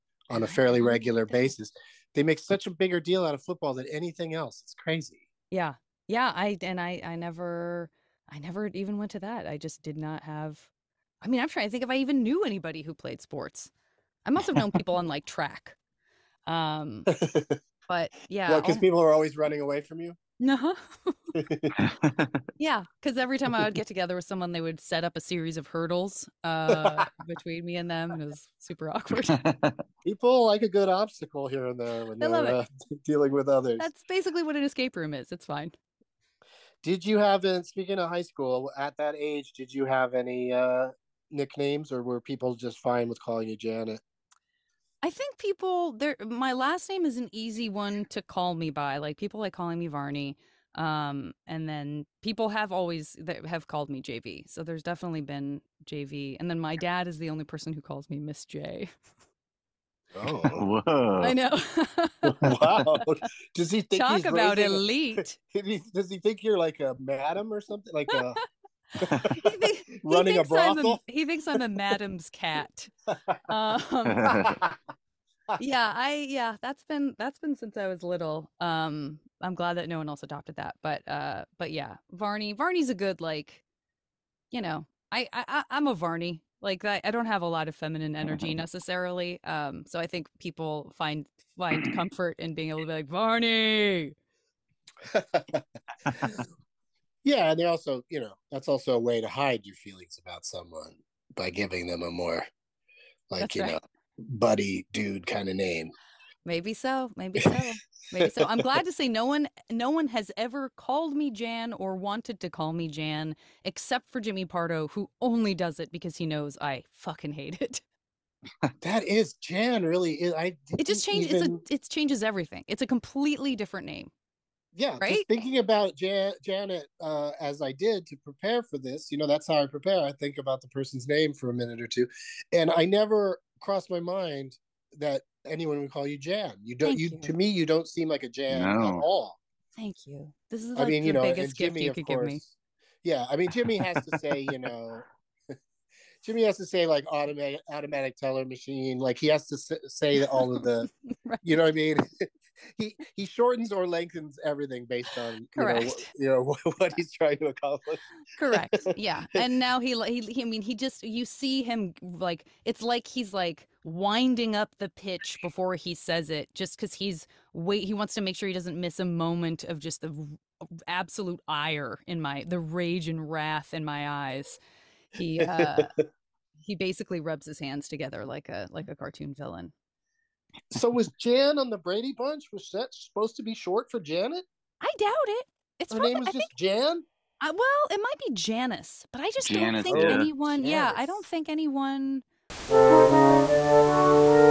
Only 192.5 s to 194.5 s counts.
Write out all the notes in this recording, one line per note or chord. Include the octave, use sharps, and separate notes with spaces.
C3 A4
D#4
C#3 D#4
D5
D3 D5
A4
F#4
A4
A#4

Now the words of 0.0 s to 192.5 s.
on a fairly regular basis they make such a bigger deal out of football than anything else it's crazy Yeah. Yeah, I and I I never I never even went to that. I just did not have I mean, I'm trying to think if I even knew anybody who played sports. I must have known people on like track. Um but yeah. because all- people are always running away from you no. yeah, cuz every time I would get together with someone they would set up a series of hurdles uh between me and them and it was super awkward. people like a good obstacle here and there when I they're uh, dealing with others That's basically what an escape room is. It's fine. Did you have, uh, speaking of high school, at that age, did you have any uh, nicknames or were people just fine with calling you Janet? I think people there my last name is an easy one to call me by. Like people like calling me Varney. Um and then people have always that have called me JV. So there's definitely been JV. And then my dad is the only person who calls me Miss J. Oh, Whoa. I know. wow. Does he think Talk he's about raising elite. Does he think you're like a madam or something? Like a He thi- he a thinks I'm brothel? he thinks I'm a madam's cat. Um, yeah, I yeah, that's been that's been since I was little. Um, I'm glad that no one else adopted that. But uh, but yeah, Varney. Varney's a good like, you know, I I I- I'm a Varney. Like I, I don't have a lot of feminine energy necessarily. Um, so I think people find find comfort in being able to be like Varney. Yeah, and they also, you know, that's also a way to hide your feelings about someone by giving them a more, like, That's you right. know, buddy dude kind of name. Maybe so. Maybe so. Maybe so. I'm glad to say no one no one has ever called me Jan or wanted to call me Jan except for Jimmy Pardo who only does it because he knows I fucking hate it. That is Jan, really. Is, I It just changes even- it's a, it changes everything. It's a completely different name. Yeah right? just thinking about Jan- janet uh, as i did to prepare for this you know that's how i prepare i think about the person's name for a minute or two and i never crossed my mind that anyone would call you jan you don't you, you. to me you don't seem like a jan at all Thank you. This is i mean the you know biggest and gift jimmy you of could course give me. yeah i mean jimmy has to say you know jimmy has to say like automatic automatic teller machine like he has to say all of the Right. you know what i mean he he shortens or lengthens everything based on you know, Correct. you know, what he's trying to accomplish Correct. Yeah. And now he, he, he, I mean, he just, you see him like, it's like he's like winding up the pitch before he says it just because he's wait, he wants to make sure he doesn't miss a moment of just the absolute ire in my, the rage and wrath in my eyes. He, uh, he basically rubs his hands together like a, like a cartoon villain. So was Jan on the Brady Bunch? Was that supposed to be short for Janet? I doubt it. It's Her probably, name was I just think, Jan. I, well, it might be Janice, but I just don't think yeah. anyone, yeah, I don't think anyone,